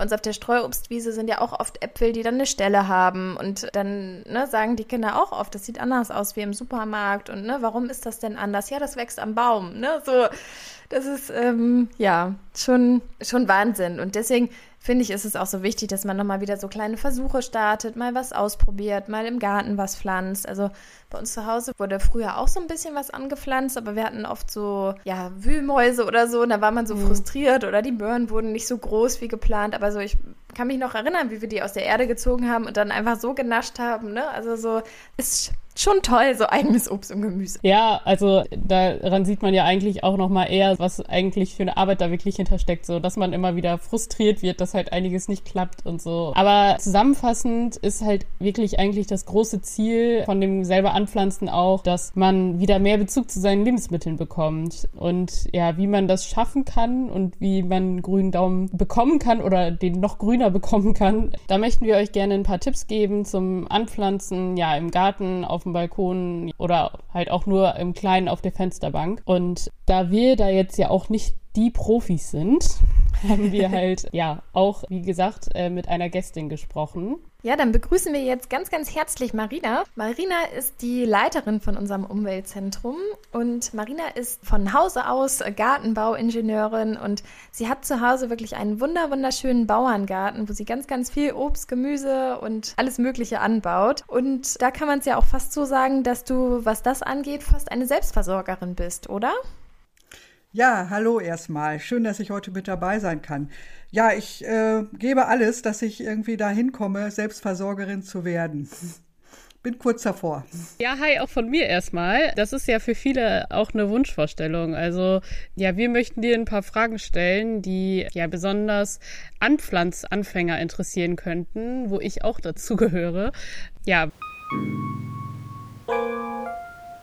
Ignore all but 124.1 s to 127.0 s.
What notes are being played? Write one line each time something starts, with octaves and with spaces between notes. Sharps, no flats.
D#6
G#2 B2 D3 C#6
A#3 B4 C5 G#5 D6
F5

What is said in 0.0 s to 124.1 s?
uns auf der Streuobstwiese sind ja auch oft Äpfel, die dann eine Stelle haben und dann ne, sagen die Kinder auch oft, das sieht anders aus wie im Supermarkt und ne, warum ist das denn anders? Ja, das wächst am Baum. Ne? So, das ist ähm, ja schon schon Wahnsinn und deswegen finde ich, ist es auch so wichtig, dass man nochmal wieder so kleine Versuche startet, mal was ausprobiert, mal im Garten was pflanzt. Also bei uns zu Hause wurde früher auch so ein bisschen was angepflanzt, aber wir hatten oft so, ja, Wühlmäuse oder so und da war man so mhm. frustriert oder die Möhren wurden nicht so groß wie geplant. Aber so, ich kann mich noch erinnern, wie wir die aus der Erde gezogen haben und dann einfach so genascht haben, ne? Also so, ist schon toll, so eigenes Obst und Gemüse. Ja, also daran sieht man ja eigentlich auch nochmal eher, was eigentlich für eine Arbeit da wirklich hintersteckt, so dass man immer wieder frustriert wird, dass halt einiges nicht klappt und so. Aber zusammenfassend ist halt wirklich eigentlich das große Ziel von dem selber Anpflanzen auch, dass man wieder mehr Bezug zu seinen Lebensmitteln bekommt und ja, wie man das schaffen kann und wie man grünen Daumen bekommen kann oder den noch grüner bekommen kann. Da möchten wir euch gerne ein paar Tipps geben zum Anpflanzen, ja, im Garten, auf dem Balkon oder halt auch nur im Kleinen auf der Fensterbank. Und da wir da jetzt ja auch nicht die Profis sind, haben wir halt ja auch, wie gesagt, äh, mit einer Gästin gesprochen. Ja, dann begrüßen wir jetzt ganz, ganz herzlich Marina. Marina ist die Leiterin von unserem Umweltzentrum und Marina ist von Hause aus Gartenbauingenieurin und sie hat zu Hause wirklich einen wunder, wunderschönen Bauerngarten, wo sie ganz, ganz viel Obst, Gemüse und alles Mögliche anbaut. Und da kann man es ja auch fast so sagen, dass du, was das angeht, fast eine Selbstversorgerin bist, oder? Ja, hallo erstmal. Schön, dass ich heute mit dabei sein kann. Ja, ich äh, gebe alles, dass ich irgendwie dahin komme, Selbstversorgerin zu werden. Bin kurz davor. Ja, hi, auch von mir erstmal. Das ist ja für viele auch eine Wunschvorstellung. Also, ja, wir möchten dir ein paar Fragen stellen, die ja besonders Anpflanzanfänger interessieren könnten, wo ich auch dazu gehöre. Ja,